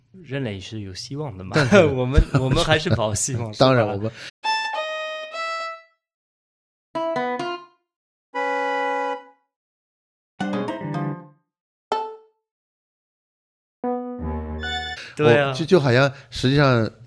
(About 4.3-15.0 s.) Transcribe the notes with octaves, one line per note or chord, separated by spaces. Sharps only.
A5
D#5
E5
E4
B3
F4
C#4 B4 B5
G3 D4 C5 F#5
B2 G#3 C#4
D#4 E4 C5 A#5
D3 E3 G3
F3
A4
B3
D#2
F#5 F#6 A6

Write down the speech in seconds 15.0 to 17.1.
对啊，就就好像实际上，